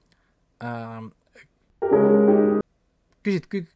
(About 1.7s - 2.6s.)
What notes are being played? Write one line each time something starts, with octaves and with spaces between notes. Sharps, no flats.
G4 A#4
C#3 G#3 C#4
D#4 G4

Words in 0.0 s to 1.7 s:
äh,.